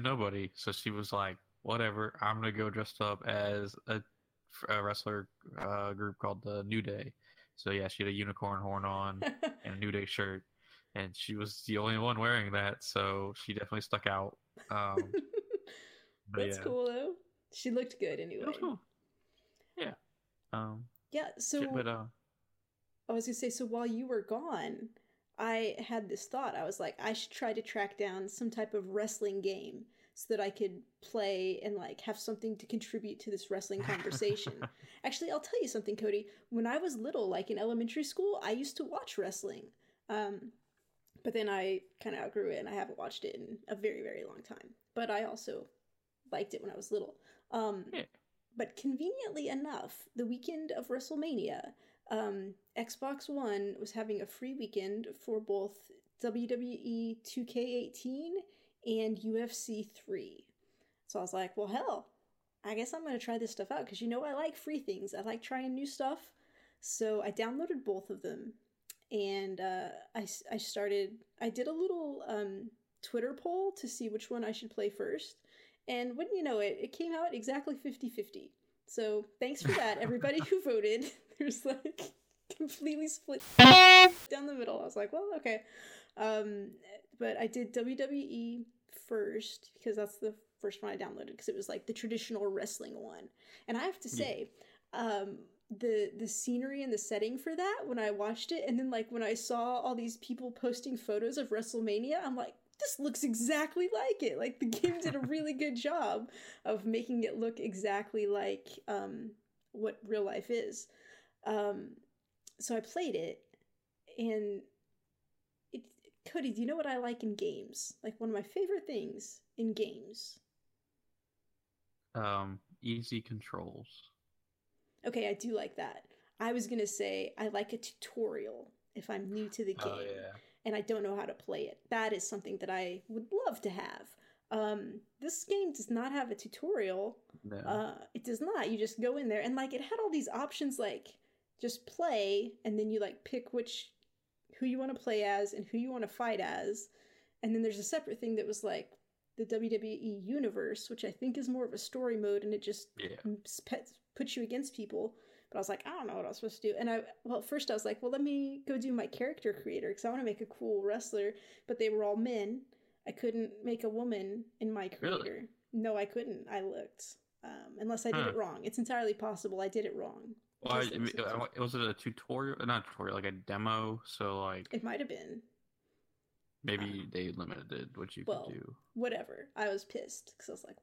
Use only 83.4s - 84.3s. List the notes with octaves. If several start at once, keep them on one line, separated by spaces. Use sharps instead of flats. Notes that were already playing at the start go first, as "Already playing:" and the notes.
B3
C4
F#4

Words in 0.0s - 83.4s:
nobody, so she was like, "Whatever, I'm gonna go dressed up as a a wrestler uh, group called the New Day. So yeah, she had a unicorn horn on and a New Day shirt, and she was the only one wearing that, so she definitely stuck out. Um, That's yeah. cool though. She looked good anyway. Cool. Yeah. Um, yeah. So, but uh, I was gonna say, so while you were gone, I had this thought. I was like, I should try to track down some type of wrestling game so that I could play and like have something to contribute to this wrestling conversation. Actually, I'll tell you something, Cody. When I was little, like in elementary school, I used to watch wrestling. Um, but then I kind of outgrew it and I haven't watched it in a very, very long time. But I also liked it when I was little. Um, yeah. But conveniently enough, the weekend of WrestleMania, um, Xbox One was having a free weekend for both WWE 2K18 and UFC 3. So I was like, well, hell, I guess I'm going to try this stuff out because you know I like free things. I like trying new stuff. So I downloaded both of them and uh, I, I started, I did a little um, Twitter poll to see which one I should play first. And wouldn't you know it, it came out exactly 50 50. So thanks for that, everybody who voted. There's like completely split